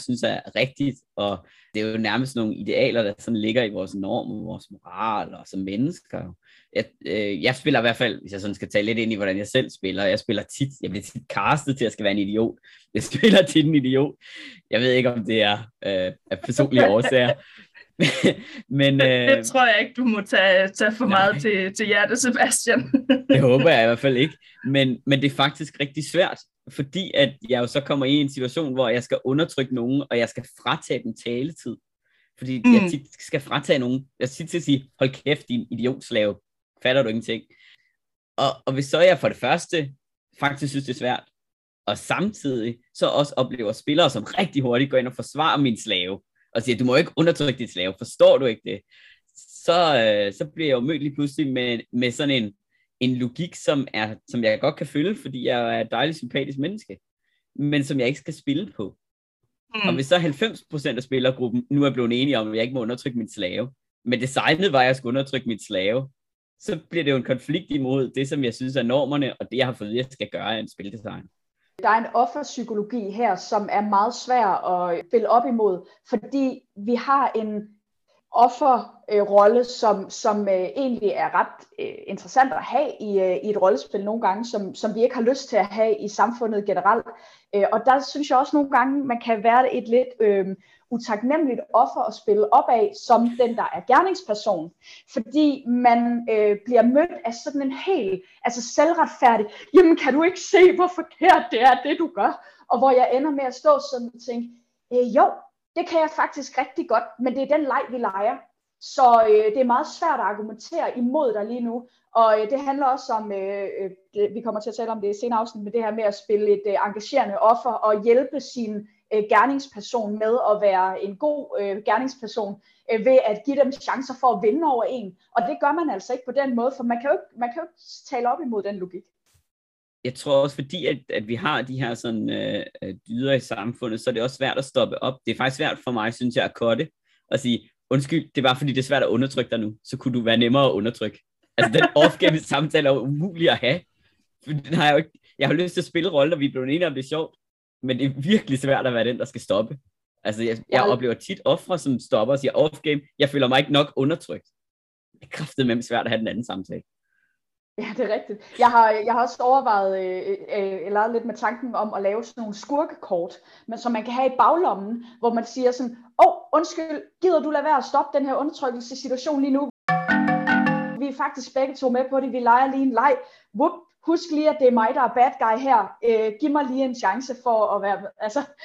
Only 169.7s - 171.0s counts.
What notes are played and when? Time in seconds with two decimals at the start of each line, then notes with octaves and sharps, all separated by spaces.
169.88 E3 F#5
170.08 G#3 B3 D4
170.28 E3 F#5
170.47 G#3 B3 D4
170.67 E3 G#5